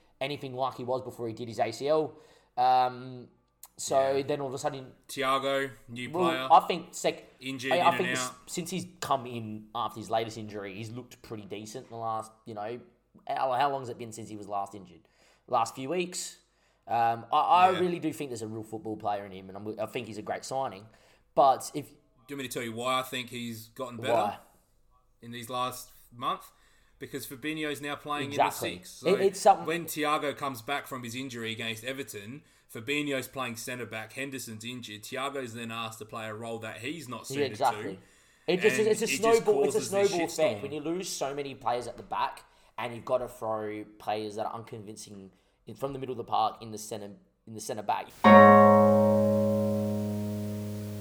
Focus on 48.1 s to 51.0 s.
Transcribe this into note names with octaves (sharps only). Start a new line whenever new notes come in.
G#2 C#5 A#5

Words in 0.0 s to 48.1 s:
anything like he was before he did his ACL. Um, so Yeah. then all of a sudden, Thiago, new well, player, I think sec- injured I, I think since he's come in after his latest injury, he's looked pretty decent in the last, you know, how, how long has it been since he was last injured? Last few weeks. Um, I, I Yeah. really do think there's a real football player in him, and I'm, I think he's a great signing. But if Do you want me to tell you why I think he's gotten better why? in these last month? Because Fabinho's now playing Exactly. in the six. It- it's something- when Thiago comes back from his injury against Everton, Fabinho's playing centre back. Henderson's injured. Thiago's then asked to play a role that he's not Yeah, suited exactly. to. It just it's a it snowball. It's a snowball effect when you lose so many players at the back, and you've got to throw players that are unconvincing in, from the middle of the park in the center in the center back.